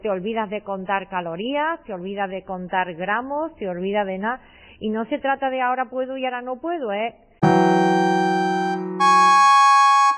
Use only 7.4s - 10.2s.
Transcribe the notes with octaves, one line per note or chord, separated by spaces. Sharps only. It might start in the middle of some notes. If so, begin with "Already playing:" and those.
E3 F#3 G5
G#5 C#6